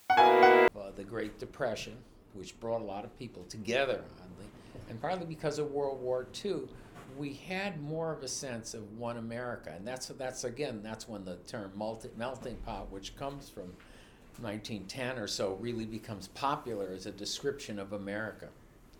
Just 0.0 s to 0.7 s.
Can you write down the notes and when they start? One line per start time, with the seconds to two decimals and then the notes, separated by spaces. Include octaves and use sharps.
0.10 F#5
0.17 B2 A#3 E4 G#5
0.42 F#5